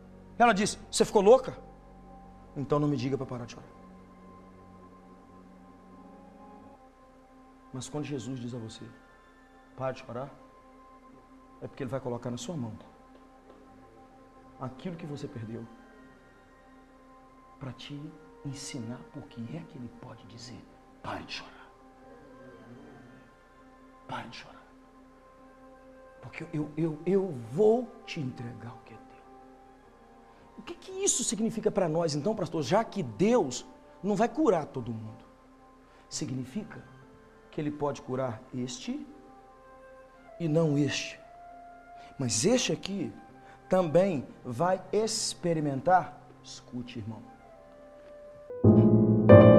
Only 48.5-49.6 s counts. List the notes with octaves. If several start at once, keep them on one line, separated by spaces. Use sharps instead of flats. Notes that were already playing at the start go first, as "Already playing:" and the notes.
Already playing: B4
A#1 A2 F3 G#3
A#1 A2 F3 G#3 C5 D5
D5